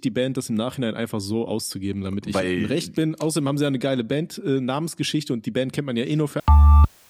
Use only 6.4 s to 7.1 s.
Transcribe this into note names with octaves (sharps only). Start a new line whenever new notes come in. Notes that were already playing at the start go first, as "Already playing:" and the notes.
D2